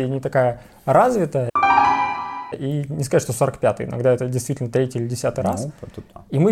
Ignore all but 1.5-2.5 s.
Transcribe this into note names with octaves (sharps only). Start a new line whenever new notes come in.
D6
G5
A#5
G#5
B5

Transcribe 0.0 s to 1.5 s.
не такая развитая,